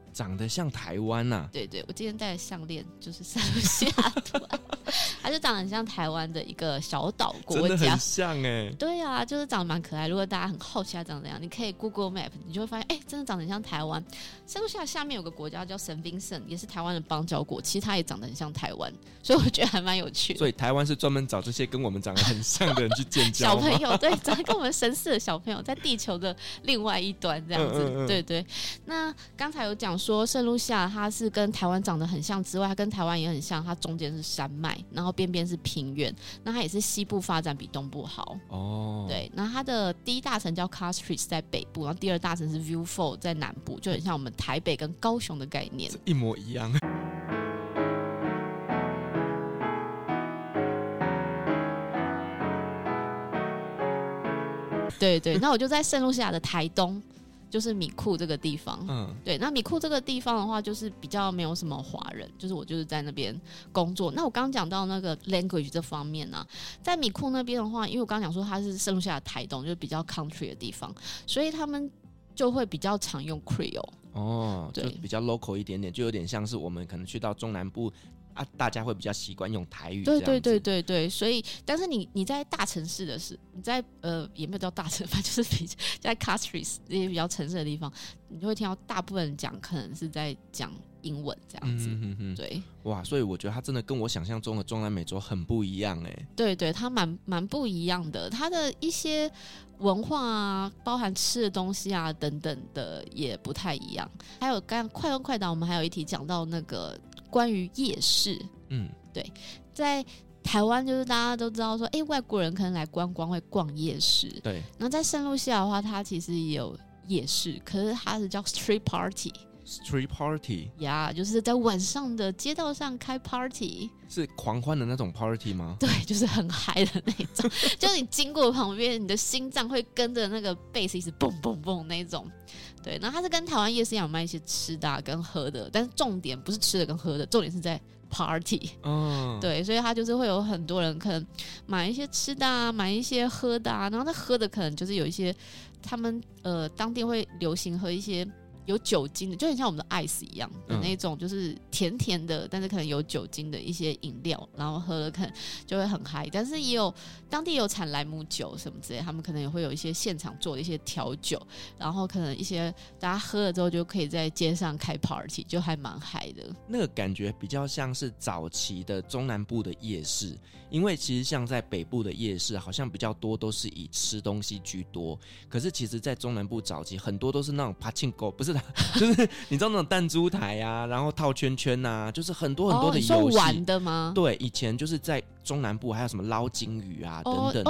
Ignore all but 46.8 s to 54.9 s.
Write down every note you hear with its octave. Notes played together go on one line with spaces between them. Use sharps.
E2 D#3 F#3
G#2 E3 A3
G#2 D#3 G#3 C#4 E4
D#3 F#3 A3
E2 B2 F#3 A3 D#4
C#3 E3 G#3
B2 A3 E4 G#4
E3 B3 D#4 F#4
G#2 D#3 G#3 C#4 F#4
E2 C#3 F#3 C#4 F#4
D#3 G#3 C#4 E4 G#4
F#2 E3 B3
F#2 C#3 F#3 A3 D#4
B2 G#3 B3 E4
D#3 F#3 A3 D#4 F#4
C#3 F#3 C#4 G#4
C#3 E3 A3
E3 G#3 D#4